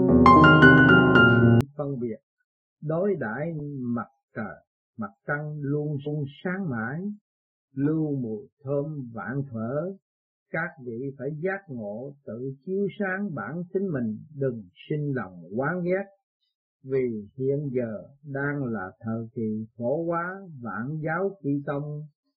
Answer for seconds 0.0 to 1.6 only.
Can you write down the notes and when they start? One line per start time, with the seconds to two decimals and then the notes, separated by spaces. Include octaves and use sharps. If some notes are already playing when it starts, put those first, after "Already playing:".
Already playing: C3 F#3
0.08 E2
0.26 C6
0.36 D#3
0.44 F6
0.62 C3 F#6
0.78 F#6
0.88 F#3 F6
1.15 A#2 F6
1.42 A#2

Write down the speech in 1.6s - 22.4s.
phân biệt, đối đãi mặt trời, mặt trăng luôn sung sáng mãi, lưu mùi thơm vạn thở các vị phải giác ngộ tự chiếu sáng bản tính mình, đừng sinh lòng oán ghét vì hiện giờ đang là thời kỳ phổ hóa vạn giáo quy tông,